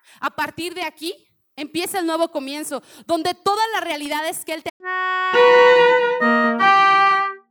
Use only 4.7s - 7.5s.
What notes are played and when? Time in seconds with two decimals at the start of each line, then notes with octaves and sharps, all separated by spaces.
4.83 F#4
5.34 B4 A#5
6.21 A#3 D#5
6.60 G4 G5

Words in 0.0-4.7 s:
a partir de aquí empieza el nuevo comienzo, donde todas las realidades que Él te